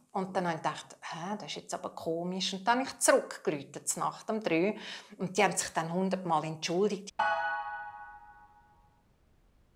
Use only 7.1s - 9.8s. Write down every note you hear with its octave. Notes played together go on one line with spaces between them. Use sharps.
E5 G#5 A#5 C#6 D#6 F#6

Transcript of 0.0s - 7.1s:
Und dann habe ich gedacht, Hä, das ist jetzt aber komisch. Und dann habe ich zurückgerufen, Nacht um drei. Und die haben sich dann hundertmal entschuldigt.